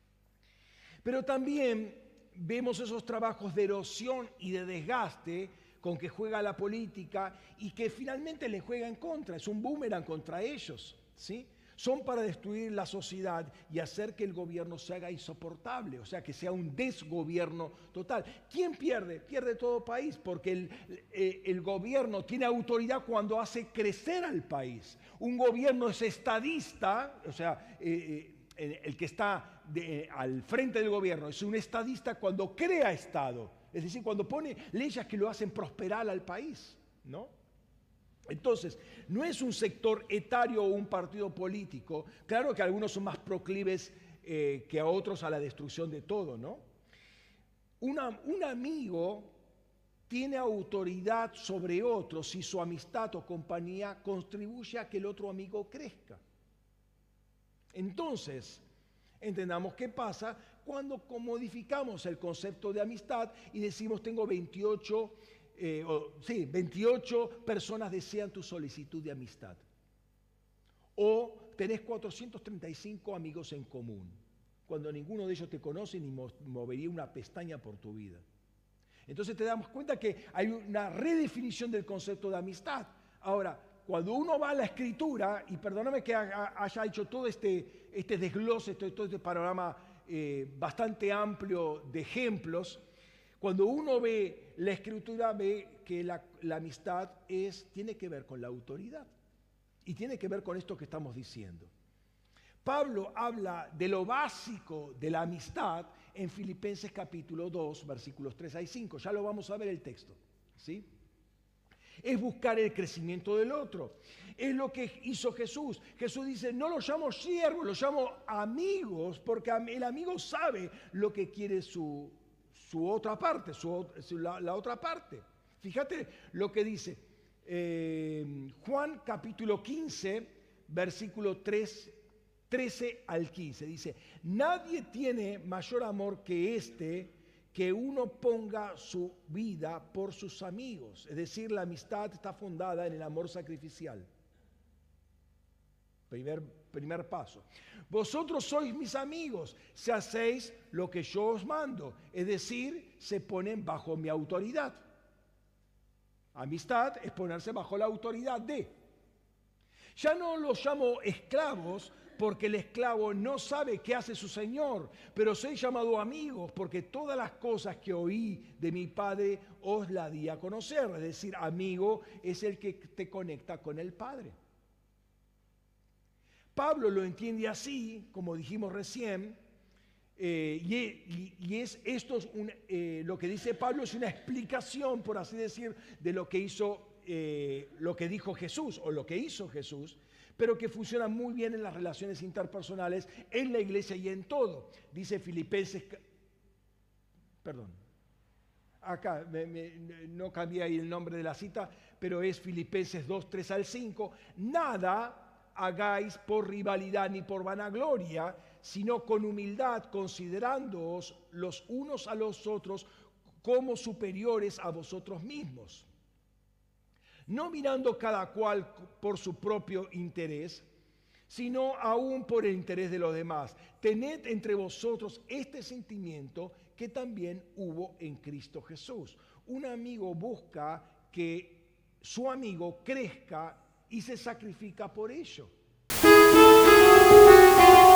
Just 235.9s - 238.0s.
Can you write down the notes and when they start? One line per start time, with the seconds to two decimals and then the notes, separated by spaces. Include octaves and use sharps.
236.03 E4 G#4
236.33 E4 A4
236.65 F4 G#4
236.80 F#4
236.95 G4
237.11 G#4
237.27 F#4 G4
237.57 F4 F#4
237.73 F#4